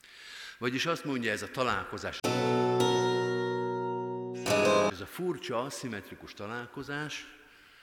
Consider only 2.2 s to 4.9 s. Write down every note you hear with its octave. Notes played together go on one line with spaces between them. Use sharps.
B2 F#3 A4
A#4
G2 E3 G#3
C5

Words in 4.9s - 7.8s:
ez a furcsa, aszimmetrikus találkozás,